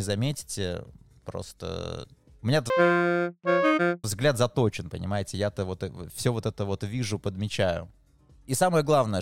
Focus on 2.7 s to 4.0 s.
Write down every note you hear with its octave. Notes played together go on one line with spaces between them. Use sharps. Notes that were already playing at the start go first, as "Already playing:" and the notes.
Already playing: C5
F3
F3 C#5
D#4
F3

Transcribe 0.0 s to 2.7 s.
заметите. Просто у меня-то